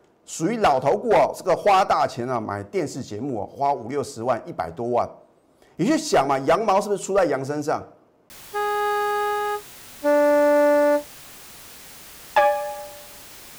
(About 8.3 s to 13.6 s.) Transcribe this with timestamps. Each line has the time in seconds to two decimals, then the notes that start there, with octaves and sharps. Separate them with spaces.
8.54 G#4
10.04 D4
12.36 D5 G#5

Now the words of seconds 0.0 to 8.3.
属于老头股哦，这个花大钱啊买电视节目啊，花五六十万、一百多万，你去想嘛，羊毛是不是出在羊身上？